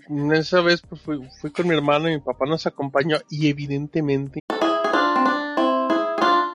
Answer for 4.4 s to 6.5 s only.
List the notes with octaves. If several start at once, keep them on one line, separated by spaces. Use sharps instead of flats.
A4
E4 G#4
G#4
D4 F4
C4
D4
C4 E4
E4 G#4
G#4
D4 F4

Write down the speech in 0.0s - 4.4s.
esa vez pues, fui, fui con mi hermano y mi papá nos acompañó y evidentemente